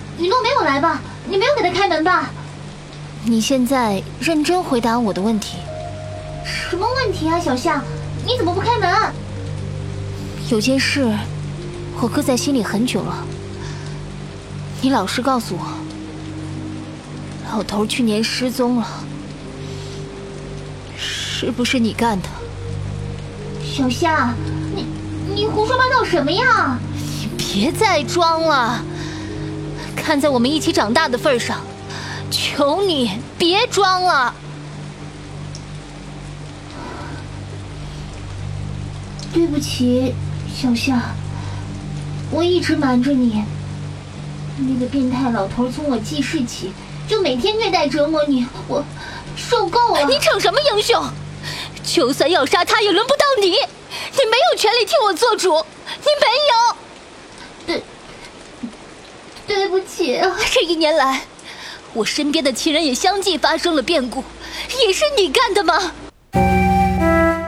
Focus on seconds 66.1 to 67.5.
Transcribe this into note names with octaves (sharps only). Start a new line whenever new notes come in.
B1 E2 F#3 G5
E4